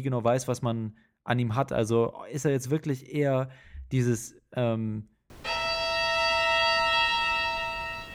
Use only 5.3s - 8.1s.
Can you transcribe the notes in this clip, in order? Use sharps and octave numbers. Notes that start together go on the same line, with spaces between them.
E5 A#5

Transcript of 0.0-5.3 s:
genau weiß, was man an ihm hat. Also ist er jetzt wirklich eher dieses ähm,